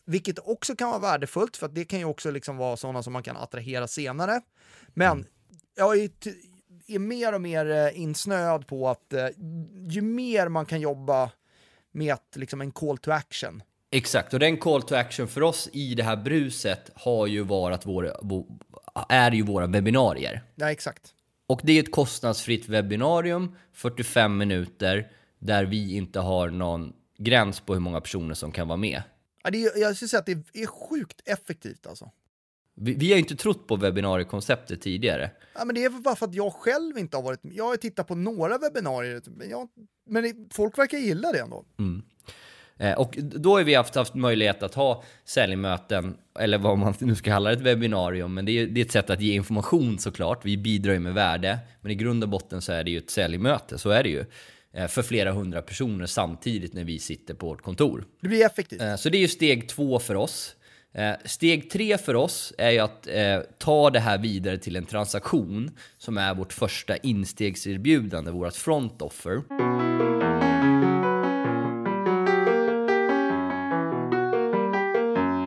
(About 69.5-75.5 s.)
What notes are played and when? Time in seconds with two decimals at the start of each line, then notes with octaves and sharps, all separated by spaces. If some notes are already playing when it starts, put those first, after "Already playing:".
Already playing: C#4
69.59 B2
69.79 E4
70.00 A#3
70.21 E2
70.41 C#4
70.62 C#3
70.82 F#3
71.03 B4
71.23 C#4
71.44 A#2
71.64 A#2
71.85 G3
72.06 F#3
72.26 G4
72.47 A#3
72.68 A#3
72.88 G4
73.09 C#4
73.29 F#2
73.50 C#4
73.71 E3
73.91 B2
74.12 F#4
74.33 A#3
74.53 G3
74.73 G4
74.94 A#3
75.15 F#2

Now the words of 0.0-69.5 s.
Vilket också kan vara värdefullt, för det kan ju också liksom vara sådana som man kan attrahera senare. Men mm. jag är är mer och mer eh, insnöad på att eh, ju mer man kan jobba med att, liksom en call to action. Exakt, och den call to action för oss i det här bruset har ju varit våra, är ju våra webbinarier. Ja, exakt. Och det är ett kostnadsfritt webbinarium, 45 minuter, där vi inte har någon gräns på hur många personer som kan vara med. Ja, det är, jag skulle säga att det är sjukt effektivt alltså. Vi, vi har ju inte trott på webbinariekonceptet tidigare. Ja, men det är bara för att jag själv inte har varit Jag har tittat på några webbinarier, men, jag, men folk verkar gilla det ändå. Mm. Eh, och då har vi haft, haft möjlighet att ha säljmöten, eller vad man nu ska kalla det, ett webbinarium, men det är, det är ett sätt att ge information såklart. Vi bidrar ju med värde, men i grund och botten så är det ju ett säljmöte, så är det ju. Eh, för flera hundra personer samtidigt när vi sitter på vårt kontor. Det blir effektivt. Eh, så det är ju steg två för oss. Steg tre för oss är ju att ta det här vidare till en transaktion som är vårt första instegserbjudande, vårt front offer.